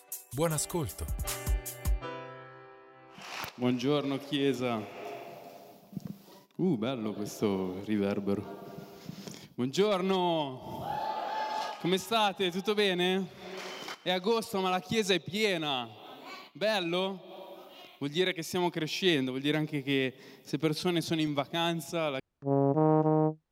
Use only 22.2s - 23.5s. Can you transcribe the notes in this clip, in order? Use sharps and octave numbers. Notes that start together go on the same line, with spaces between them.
C#3
D#3
D#3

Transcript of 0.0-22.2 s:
Buon ascolto. Buongiorno Chiesa. Uh, bello questo riverbero. Buongiorno. Come state? Tutto bene? È agosto ma la Chiesa è piena. Bello? Vuol dire che stiamo crescendo, vuol dire anche che se persone sono in vacanza la